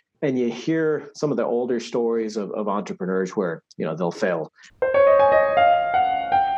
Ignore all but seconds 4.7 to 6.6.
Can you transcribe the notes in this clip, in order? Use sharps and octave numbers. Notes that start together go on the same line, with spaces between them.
C5
C#5
D#5
G#5
D#5
F5
F#5
G5